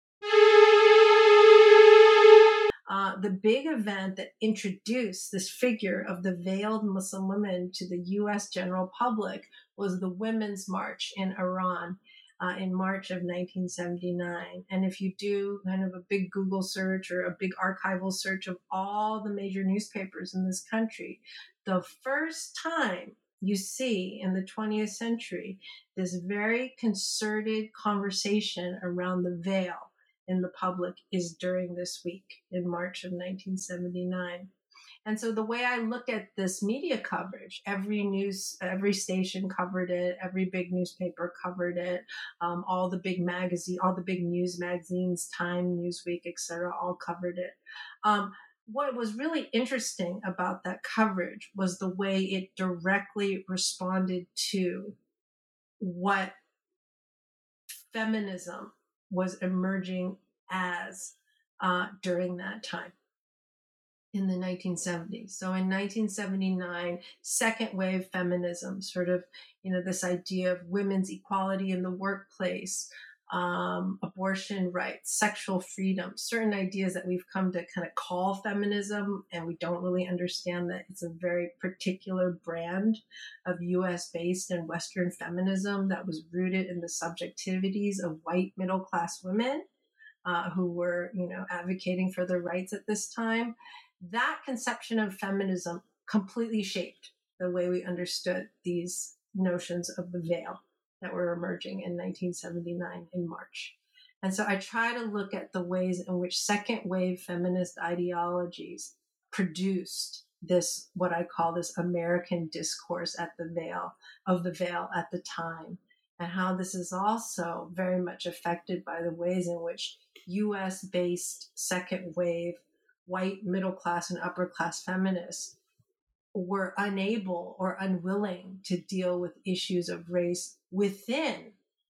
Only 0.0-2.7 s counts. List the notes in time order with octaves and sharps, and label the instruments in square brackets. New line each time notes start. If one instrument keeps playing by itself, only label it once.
[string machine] G#4 A4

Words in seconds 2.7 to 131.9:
uh, the big event that introduced this figure of the veiled Muslim women to the U.S. general public was the Women's March in Iran. Uh, in March of 1979. And if you do kind of a big Google search or a big archival search of all the major newspapers in this country, the first time you see in the 20th century this very concerted conversation around the veil in the public is during this week in March of 1979. And so the way I look at this media coverage, every news, every station covered it, every big newspaper covered it, um, all the big magazine, all the big news magazines, Time, Newsweek, etc., all covered it. Um, what was really interesting about that coverage was the way it directly responded to what feminism was emerging as uh, during that time in the 1970s. So in 1979, second wave feminism, sort of, you know, this idea of women's equality in the workplace, um, abortion rights, sexual freedom, certain ideas that we've come to kind of call feminism, and we don't really understand that it's a very particular brand of US based and Western feminism that was rooted in the subjectivities of white middle class women. Uh, who were, you know, advocating for their rights at this time. That conception of feminism completely shaped the way we understood these notions of the veil that were emerging in 1979 in March. And so I try to look at the ways in which second wave feminist ideologies produced this, what I call this American discourse at the veil of the veil at the time, and how this is also very much affected by the ways in which US based second wave white middle class and upper class feminists were unable or unwilling to deal with issues of race within